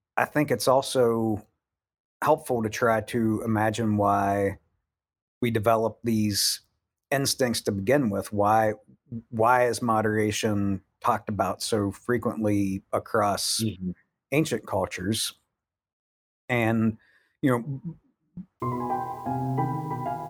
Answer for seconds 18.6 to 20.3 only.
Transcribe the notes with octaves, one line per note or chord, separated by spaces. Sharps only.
B2 C6
B5
G#5
G5 B5
C3 F5 G#5
D#3 G5 B5
B2 G5 B5
F5 G#5